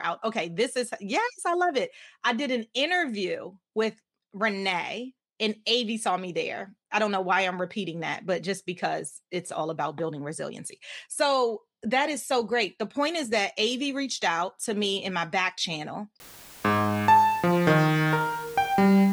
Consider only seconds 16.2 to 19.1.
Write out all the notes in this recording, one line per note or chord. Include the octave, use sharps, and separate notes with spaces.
G#2
A5
F3
D#3
A#4
G5
G3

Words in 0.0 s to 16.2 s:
out. Okay, this is, yes, I love it. I did an interview with Renee and Ewy saw me there. I don't know why I'm repeating that, but just because it's all about building resiliency. So that is so great. The point is that Ewy reached out to me in my back channel